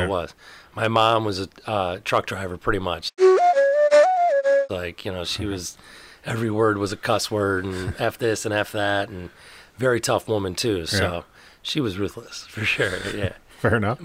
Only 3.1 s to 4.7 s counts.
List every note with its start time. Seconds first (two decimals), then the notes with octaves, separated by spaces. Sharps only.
3.20 F#4
3.38 F5
3.55 C#5
3.74 D5
3.91 D5
4.04 F#5
4.17 F5
4.30 C#5
4.44 C#5